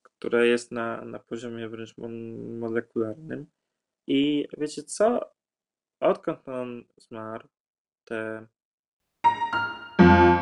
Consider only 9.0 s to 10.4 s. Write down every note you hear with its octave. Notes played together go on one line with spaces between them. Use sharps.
A#5
F6
F2